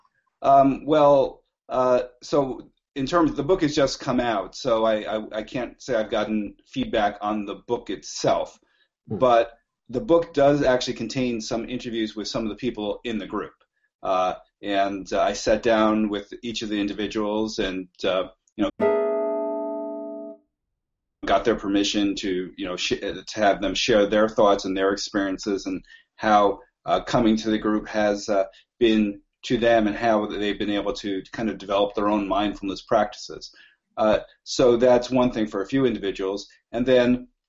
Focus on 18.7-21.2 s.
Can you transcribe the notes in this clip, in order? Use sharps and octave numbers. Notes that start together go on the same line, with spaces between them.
A3 B3 D4 G#4 A#4 E5